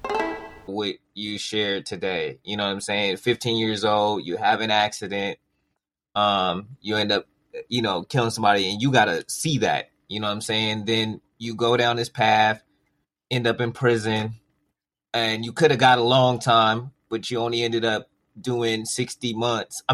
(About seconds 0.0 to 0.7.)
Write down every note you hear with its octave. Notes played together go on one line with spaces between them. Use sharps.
C5
G#4
A4
E4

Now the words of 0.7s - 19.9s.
what you shared today, you know what I'm saying? 15 years old, you have an accident, um, you end up, you know, killing somebody, and you gotta see that you know what I'm saying? Then you go down this path, end up in prison, and you could have got a long time, but you only ended up doing 60 months. I